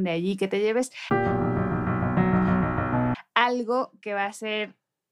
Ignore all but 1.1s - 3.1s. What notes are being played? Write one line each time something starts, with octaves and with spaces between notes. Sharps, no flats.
A#2 G4
B1
B1
B1
B1
B1
B1
F#3
B1
B1
B1
B1
B2